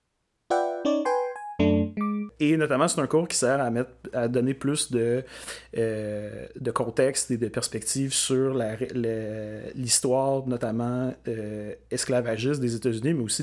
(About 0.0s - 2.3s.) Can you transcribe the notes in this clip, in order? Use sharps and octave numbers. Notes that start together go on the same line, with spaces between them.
F4 B4 D5 E5 F#5 G5
C#4 D#4 C#5 D5
B4 G5 G#5 C6
G#5
F#2 A3 D4
G#3 D6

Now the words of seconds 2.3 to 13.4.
et notamment, c'est un cours qui sert à, donner plus de, euh, de contexte et de perspective sur l'histoire, notamment euh, esclavagiste des États-Unis, mais aussi